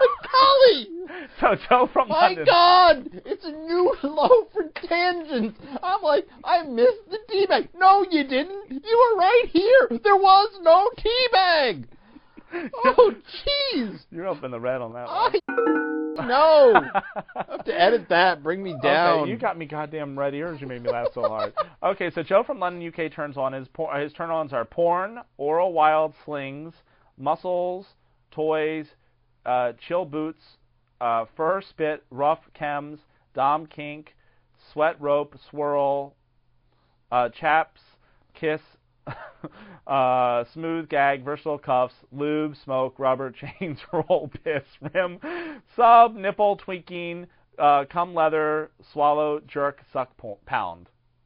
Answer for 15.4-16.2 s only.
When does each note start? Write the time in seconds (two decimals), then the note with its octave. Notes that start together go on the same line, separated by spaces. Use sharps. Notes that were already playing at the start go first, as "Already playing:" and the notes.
15.49 C#4
15.57 A#4
15.66 D#4
15.75 C#4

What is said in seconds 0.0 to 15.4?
Golly! So Joe from My London. God! It's a new low for tangents. I'm like, I missed the teabag. No, you didn't. You were right here. There was no teabag. Oh, jeez. You're up in the red on that one.